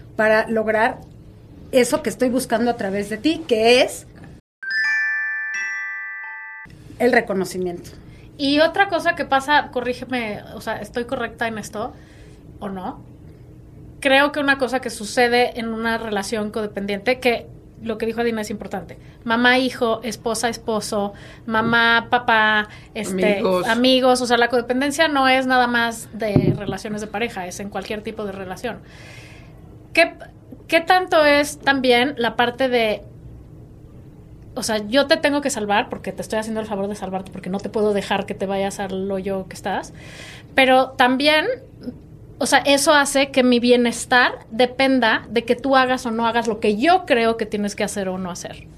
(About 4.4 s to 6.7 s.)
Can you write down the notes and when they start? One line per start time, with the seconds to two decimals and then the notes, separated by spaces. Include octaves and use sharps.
4.63 G6
4.71 A6
4.77 B6
4.84 A5 D6 G6 A6 D7
5.54 A5 D6 G6 B6 E7
6.23 A5 G6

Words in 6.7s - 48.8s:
el reconocimiento. Y otra cosa que pasa, corrígeme, o sea, ¿estoy correcta en esto o no? Creo que una cosa que sucede en una relación codependiente, que lo que dijo Adina es importante. Mamá, hijo, esposa, esposo, mamá, papá, este, Amigos. amigos. O sea, la codependencia no es nada más de relaciones de pareja, es en cualquier tipo de relación. ¿Qué, qué tanto es también la parte de o sea, yo te tengo que salvar porque te estoy haciendo el favor de salvarte porque no te puedo dejar que te vayas al hoyo que estás. Pero también, o sea, eso hace que mi bienestar dependa de que tú hagas o no hagas lo que yo creo que tienes que hacer o no hacer.